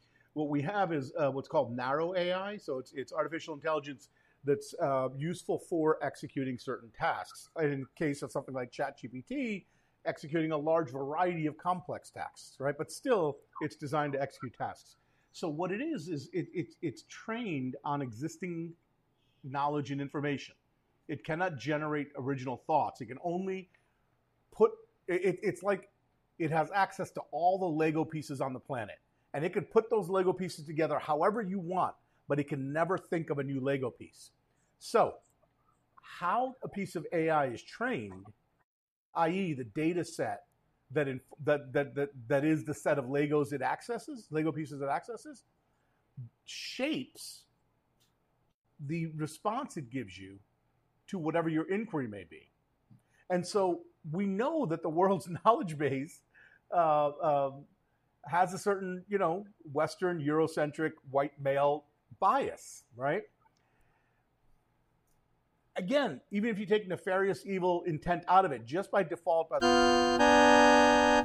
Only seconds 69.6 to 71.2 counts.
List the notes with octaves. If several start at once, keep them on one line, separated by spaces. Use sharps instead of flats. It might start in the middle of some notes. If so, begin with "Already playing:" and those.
B3 F4 F6 G6
B3 D4 G#5 A#5 G6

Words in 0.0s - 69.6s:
What we have is uh, what's called narrow AI. So it's, it's artificial intelligence that's uh, useful for executing certain tasks. In case of something like ChatGPT, executing a large variety of complex tasks, right? But still, it's designed to execute tasks. So what it is is it, it, it's trained on existing knowledge and information. It cannot generate original thoughts. It can only put. It, it's like it has access to all the Lego pieces on the planet and it can put those Lego pieces together however you want, but it can never think of a new Lego piece. So, how a piece of AI is trained, i.e., the data set that, that, that, that, that is the set of Legos it accesses, Lego pieces it accesses, shapes the response it gives you to whatever your inquiry may be. And so we know that the world's knowledge base uh, uh, has a certain, you know, Western, Eurocentric, white male bias, right? Again, even if you take nefarious evil intent out of it, just by default, by